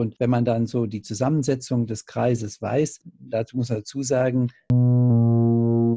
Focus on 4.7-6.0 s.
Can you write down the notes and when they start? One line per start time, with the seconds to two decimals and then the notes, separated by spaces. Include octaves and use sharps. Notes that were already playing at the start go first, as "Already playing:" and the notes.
Already playing: B2
5.10 A#2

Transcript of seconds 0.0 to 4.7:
Und wenn man dann so die Zusammensetzung des Kreises weiß, dazu muss man dazu sagen,